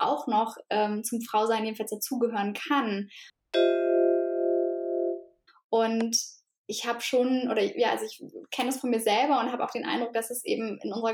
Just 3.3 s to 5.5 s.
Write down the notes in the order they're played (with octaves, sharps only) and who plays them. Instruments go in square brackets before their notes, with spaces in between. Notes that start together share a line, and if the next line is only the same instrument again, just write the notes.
[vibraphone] F4 G4 C5 D#5 E5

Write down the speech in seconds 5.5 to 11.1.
Und ich habe schon, oder ja, also ich kenne es von mir selber und habe auch den Eindruck, dass es eben in unserer